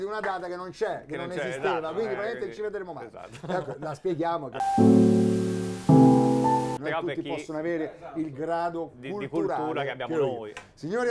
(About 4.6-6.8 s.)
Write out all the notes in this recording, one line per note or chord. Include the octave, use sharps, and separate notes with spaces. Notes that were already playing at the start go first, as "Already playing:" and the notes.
Already playing: G5
A2 F#3 A3 C4
C3 E3 A3 C4
A5